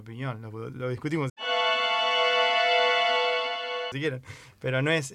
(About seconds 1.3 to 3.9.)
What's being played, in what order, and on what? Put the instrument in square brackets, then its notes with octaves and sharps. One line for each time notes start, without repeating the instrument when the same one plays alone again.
[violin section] B4 E5 F5 A5 C#6 F#6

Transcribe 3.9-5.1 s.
si quieren, pero no es